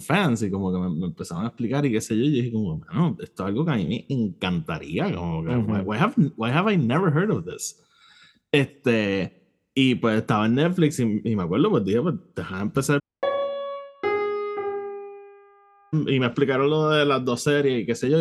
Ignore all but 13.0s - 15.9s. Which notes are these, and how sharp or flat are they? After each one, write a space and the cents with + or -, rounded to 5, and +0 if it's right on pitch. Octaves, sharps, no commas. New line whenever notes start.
C#5 +15
G#4 -15
G4 +45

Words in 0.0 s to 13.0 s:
fans y como que me, me empezaron a explicar y qué sé yo. Y yo dije, como, bueno, esto es algo que a mí me encantaría. Como que, Ujú. why, why have, why have I never heard of this? Este. Y pues estaba en Netflix y, y me acuerdo, pues dije, pues déjame empezar.